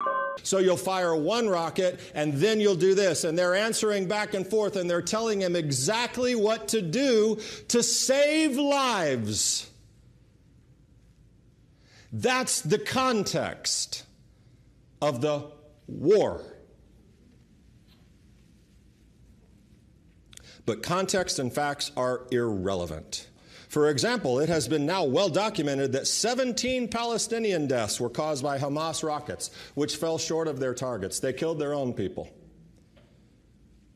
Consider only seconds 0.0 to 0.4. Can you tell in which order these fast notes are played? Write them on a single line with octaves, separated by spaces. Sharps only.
D6 C6 C#5